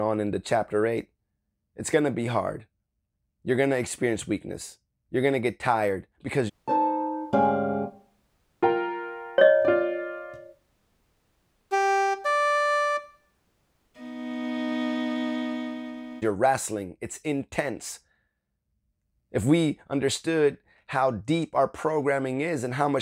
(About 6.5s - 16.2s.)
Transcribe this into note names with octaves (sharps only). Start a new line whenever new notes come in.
D#4 C5 A5
D2 G#2 G#3 C#4 G4 F5
F4 A#4 G5
C#5 D#5
F4 D5
G4
D5
B3 D#4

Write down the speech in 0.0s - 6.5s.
on into chapter 8. It's going to be hard. You're going to experience weakness. You're going to get tired because